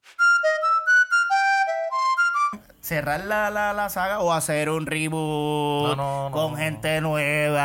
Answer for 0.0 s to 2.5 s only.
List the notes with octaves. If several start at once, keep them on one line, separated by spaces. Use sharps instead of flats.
F6
D#5
E6
F#6
F6
G5
E5
C6
F6
D6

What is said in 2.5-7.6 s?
cerrar la, la, la saga o hacer un reboot No, no, no, con gente nueva,